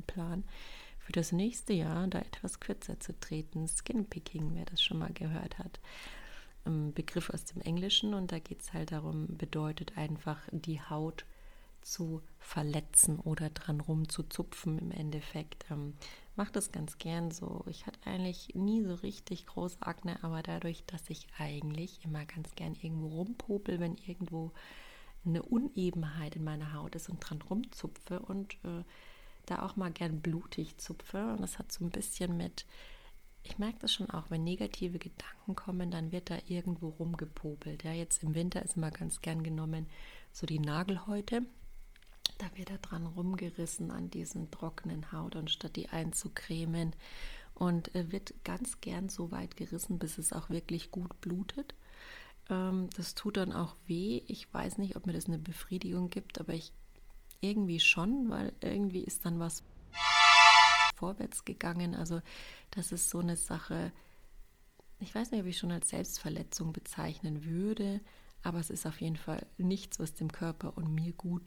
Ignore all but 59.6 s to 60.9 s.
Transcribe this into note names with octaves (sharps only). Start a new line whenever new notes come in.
F5 A5 B5 C#6 D6 E6